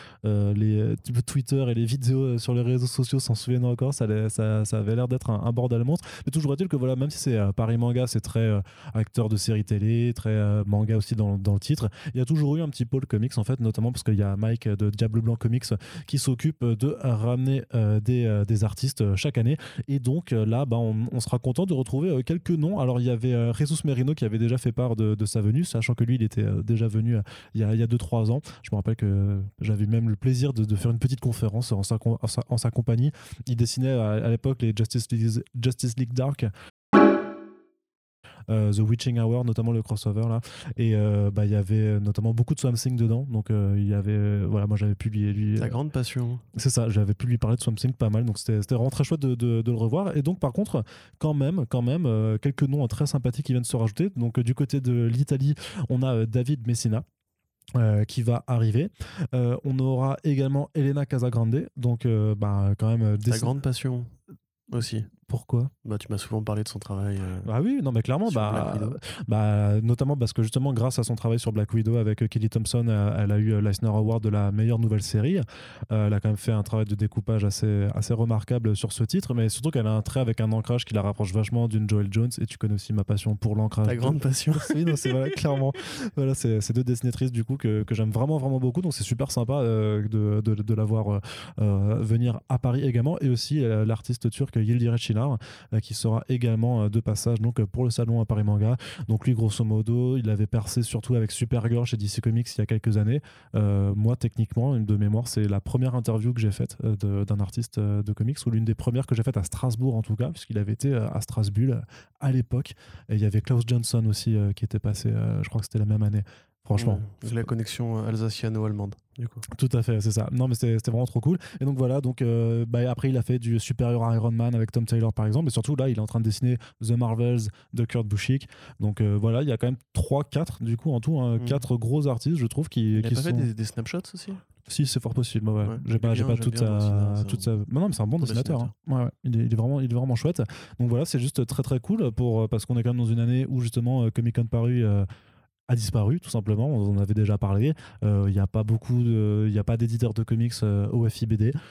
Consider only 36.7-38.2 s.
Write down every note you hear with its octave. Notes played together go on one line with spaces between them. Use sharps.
G#3 C#4 E4 F#4 G#4 D5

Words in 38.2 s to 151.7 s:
euh, The Witching Hour, notamment le crossover là. Et euh, bah, il y avait notamment beaucoup de Swamp Thing dedans. Donc euh, il y avait, voilà, moi j'avais pu lui. lui Ta grande passion. C'est ça, j'avais pu lui parler de Swamp Thing pas mal. Donc c'était vraiment très chouette de, de, de, le revoir. Et donc par contre, quand même, quand même, quelques noms très sympathiques qui viennent se rajouter. Donc du côté de l'Italie, on a David Messina. Euh, qui va arriver. Euh, on aura également Elena Casagrande, donc euh, bah, quand même... Ta grande passion aussi. Pourquoi bah, Tu m'as souvent parlé de son travail. Euh, ah oui, non, mais clairement, bah, bah, notamment parce que justement, grâce à son travail sur Black Widow avec Kelly Thompson, elle a eu l'Eisner Award de la meilleure nouvelle série. Euh, elle a quand même fait un travail de découpage assez, assez remarquable sur ce titre, mais surtout qu'elle a un trait avec un ancrage qui la rapproche vachement d'une Joel Jones. Et tu connais aussi ma passion pour l'ancrage. Ta grande passion. oui, non, c'est voilà, clairement. Voilà, c'est deux dessinatrices du coup que, que j'aime vraiment, vraiment beaucoup. Donc c'est super sympa euh, de, de, de, la voir euh, venir à Paris également. Et aussi l'artiste turc Yildiz Chinar qui sera également de passage donc pour le salon à Paris Manga. Donc lui, grosso modo, il avait percé surtout avec Supergirl chez DC Comics il y a quelques années. Euh, moi, techniquement, de mémoire, c'est la première interview que j'ai faite euh, d'un artiste de comics ou l'une des premières que j'ai faites à Strasbourg en tout cas, puisqu'il avait été à Strasbourg à l'époque. Et il y avait Klaus Johnson aussi qui était passé, je crois que c'était la même année. Franchement. Mmh, la connexion alsaciano-allemande, du coup. Tout à fait, c'est ça. Non, mais c'était vraiment trop cool. Et donc voilà, donc euh, bah, après, il a fait du supérieur Iron Man avec Tom Taylor, par exemple. Et surtout, là, il est en train de dessiner The Marvels de Kurt Busiek. Donc euh, voilà, il y a quand même 3, 4, du coup, en tout, hein, 4 mmh. gros artistes, je trouve, qui, il qui a pas sont... fait des, des, snapshots aussi? Si, c'est fort possible. Ouais. ouais j'ai pas, bien, pas toute, sa, toute sa. Non, non, mais c'est un bon dessinateur. Hein. Ouais, ouais. Il, est, il, est, vraiment, il est vraiment chouette. Donc voilà, c'est juste très très cool pour, parce qu'on est quand même dans une année où justement Comic Con Paris. Euh, a disparu tout simplement. On en avait déjà parlé. Il n'y a pas beaucoup, il n'y a pas d'éditeurs de comics au FIBD.